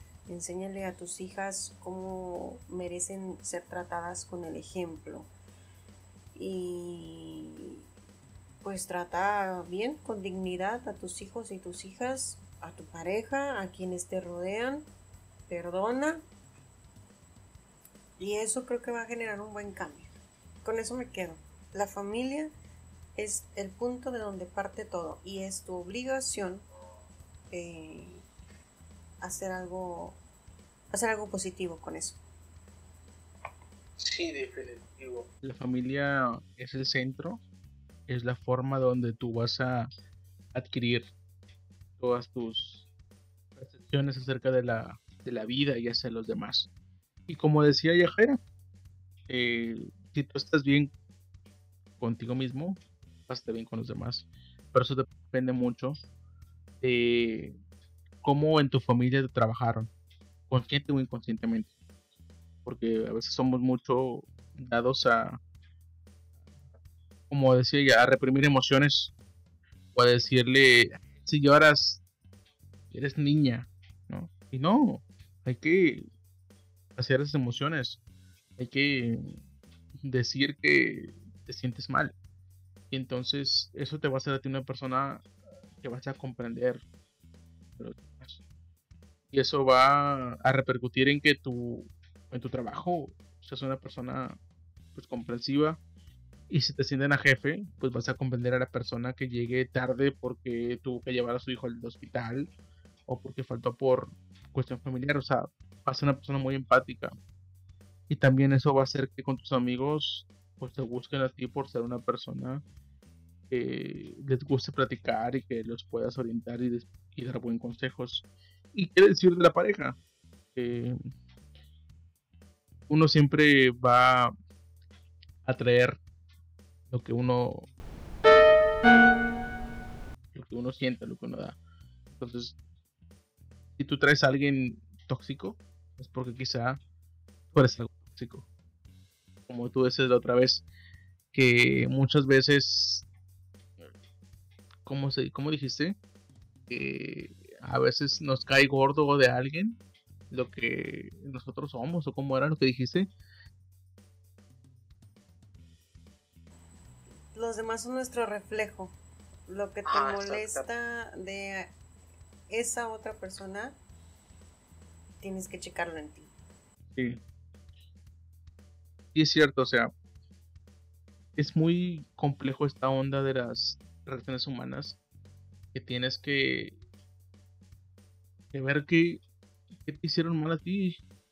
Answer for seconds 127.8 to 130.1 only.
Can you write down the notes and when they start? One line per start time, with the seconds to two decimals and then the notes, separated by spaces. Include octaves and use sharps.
128.25 A4 D#5
128.84 A#3 F#5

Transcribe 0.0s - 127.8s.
Enséñale a tus hijas cómo merecen ser tratadas con el ejemplo. Y pues trata bien, con dignidad a tus hijos y tus hijas, a tu pareja, a quienes te rodean. Perdona. Y eso creo que va a generar un buen cambio. Con eso me quedo. La familia es el punto de donde parte todo y es tu obligación eh, hacer algo hacer algo positivo con eso. Sí, definitivo. La familia es el centro, es la forma donde tú vas a adquirir todas tus percepciones acerca de la, de la vida y hacia los demás. Y como decía Yajera, eh, si tú estás bien contigo mismo, estar bien con los demás. Pero eso depende mucho de cómo en tu familia te trabajaron, consciente o inconscientemente. Porque a veces somos mucho dados a, como decía ya, a reprimir emociones o a decirle, si lloras, eres niña, ¿no? Y no, hay que hacer esas emociones, hay que decir que te sientes mal. Y entonces eso te va a hacer a ti una persona que vas a comprender. Y eso va a repercutir en que tu, en tu trabajo seas una persona pues comprensiva. Y si te sienten a jefe, pues vas a comprender a la persona que llegue tarde porque tuvo que llevar a su hijo al hospital o porque faltó por cuestión familiar. O sea, vas a ser una persona muy empática. Y también eso va a hacer que con tus amigos pues te busquen a ti por ser una persona les guste platicar y que los puedas orientar y, dar buen consejos. ¿Y qué decir de la pareja? uno siempre va a traer lo que uno